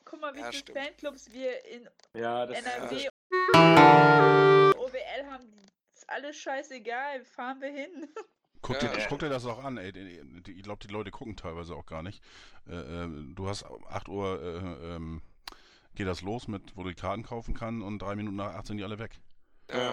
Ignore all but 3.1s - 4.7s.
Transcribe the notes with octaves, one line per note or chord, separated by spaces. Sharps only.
F#4
A#4
E3 G4
D3 A#4
G4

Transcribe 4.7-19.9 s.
OWL haben. Ist alles scheißegal. Fahren wir hin. Guck, Ja. dir, guck dir das auch an, ey. Ich glaube, die Leute gucken teilweise auch gar nicht. Äh, äh, du hast 8 Uhr, äh, ähm, geht das los mit, wo du die Karten kaufen kann und drei Minuten nach 8 sind die alle weg. ja, Ja.